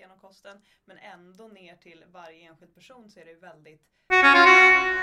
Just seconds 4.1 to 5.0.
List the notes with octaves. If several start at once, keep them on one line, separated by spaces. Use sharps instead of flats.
F#4
C#4
F4
F#4